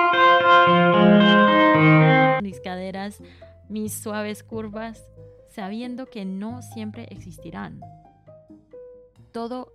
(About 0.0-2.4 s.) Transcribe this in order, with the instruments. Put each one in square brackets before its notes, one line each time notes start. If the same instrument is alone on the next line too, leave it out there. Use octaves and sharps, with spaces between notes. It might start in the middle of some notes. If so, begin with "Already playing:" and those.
Already playing: [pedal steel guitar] F4
C5
F4
F3
G#3
C5
D#4
D#3
C4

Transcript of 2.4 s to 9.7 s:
mis caderas, mis suaves curvas, sabiendo que no siempre existirán. Todo